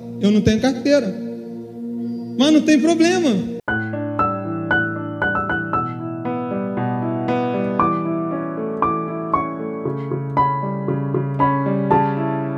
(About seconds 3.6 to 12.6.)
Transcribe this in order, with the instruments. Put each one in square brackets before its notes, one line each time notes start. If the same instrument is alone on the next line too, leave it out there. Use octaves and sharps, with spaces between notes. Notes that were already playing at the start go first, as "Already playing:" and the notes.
[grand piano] A2 [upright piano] F#6
[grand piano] D4
[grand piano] G3 [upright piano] E6
[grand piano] E3
[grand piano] A2 [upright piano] F#6
[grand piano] D4
[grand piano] G3 [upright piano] F#6
[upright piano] E6
[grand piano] E3 [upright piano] F#6
[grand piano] B2 [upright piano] E6
[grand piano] E4
B3
G3
B2
E4
B3
G3
[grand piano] E3 [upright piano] D6
[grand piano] E4
C#4
A3
[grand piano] E3 [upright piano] D6
[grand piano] E4
[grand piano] C#4 [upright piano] C#6
[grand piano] A3
C#3
C#3
[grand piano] C#4 [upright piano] B5
[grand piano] G3
C#3
C#3
[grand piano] C#4 [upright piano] B5
[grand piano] G3
[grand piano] C#3 [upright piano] A5
[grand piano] E4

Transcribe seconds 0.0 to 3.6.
Eu não tenho carteira. Mas não tem problema,